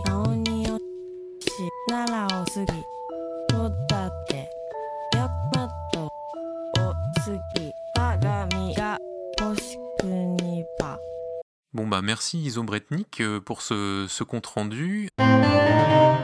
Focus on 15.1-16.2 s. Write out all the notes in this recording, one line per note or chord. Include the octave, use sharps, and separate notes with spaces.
A2 C4
G2 D4
A2 D#4
D3
C3 D#4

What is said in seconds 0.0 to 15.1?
青によし奈良を過ぎ。とったってやっぱとを過 Bon bah merci Isobretnik euh, pour ce, ce compte rendu.